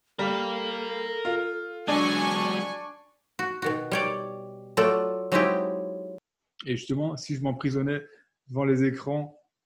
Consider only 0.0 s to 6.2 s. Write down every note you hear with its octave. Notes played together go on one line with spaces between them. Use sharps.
G3 A4 A#4 F5
F4
F#3 G#3 D4 G#5 C#6
F#4
B2 D#3 F#4
G3 C#5 D5
F#3 A3 F4 A4 D5
F#3 G#3 C4 D#4 E4 G4